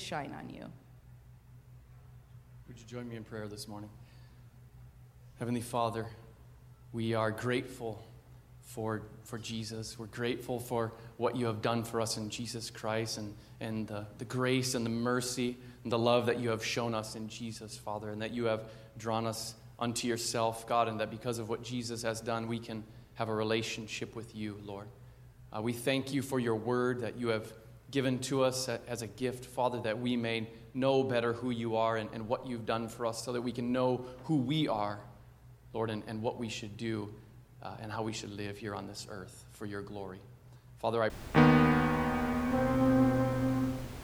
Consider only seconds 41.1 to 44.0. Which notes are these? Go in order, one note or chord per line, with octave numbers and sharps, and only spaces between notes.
D#2 D#3 B3
B2 C4